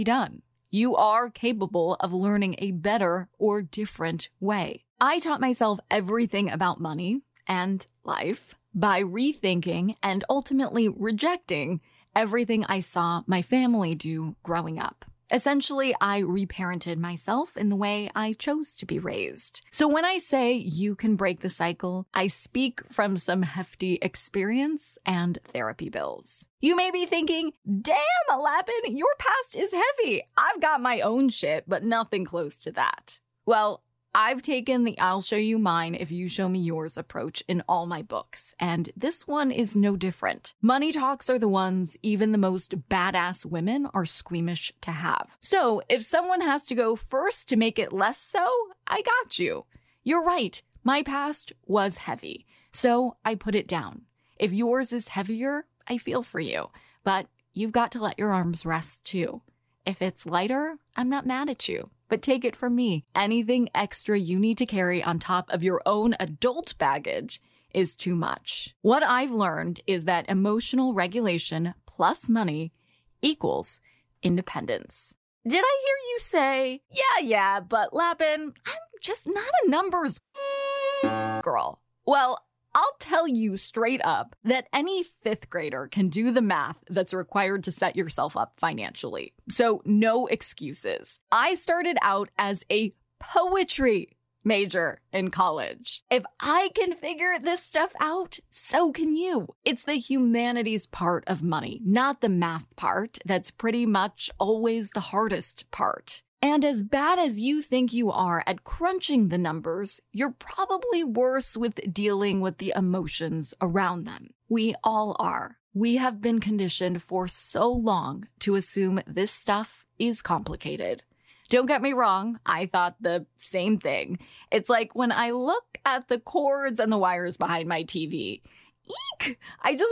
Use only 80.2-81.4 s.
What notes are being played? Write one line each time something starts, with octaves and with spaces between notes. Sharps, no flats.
C#5
A2